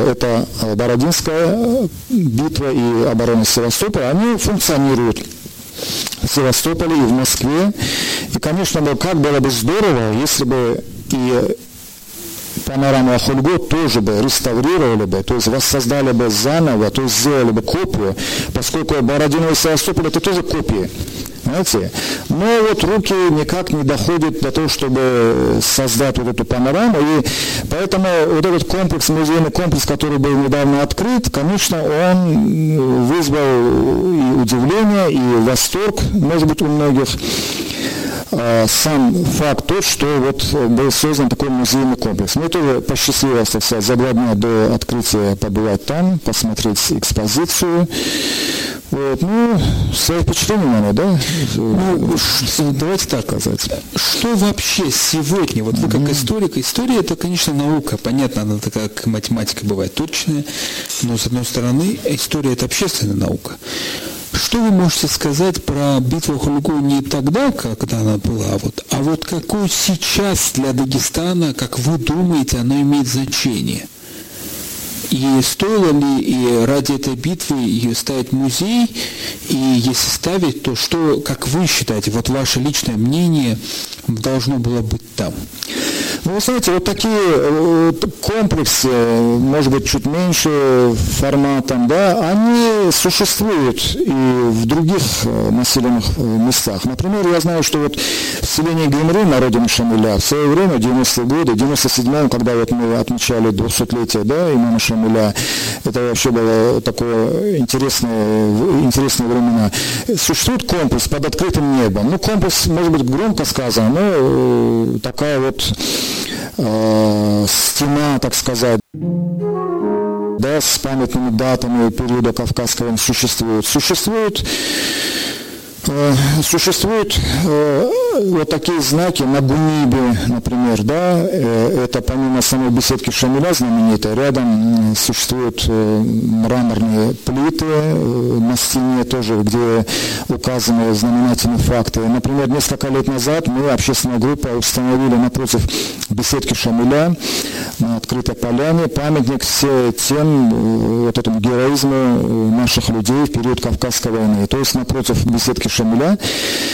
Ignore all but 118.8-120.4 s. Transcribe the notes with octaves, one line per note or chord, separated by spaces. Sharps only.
D#3
F3
G#4
F#4
F4
G#3 D#4
G#4